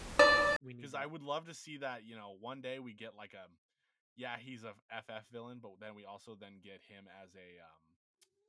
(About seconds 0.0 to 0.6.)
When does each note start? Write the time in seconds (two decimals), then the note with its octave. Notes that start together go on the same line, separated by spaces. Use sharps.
0.19 D5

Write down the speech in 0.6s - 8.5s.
Because I would love to see that. You know, one day we get like a, yeah, he's a FF villain, but then we also then get him as a um,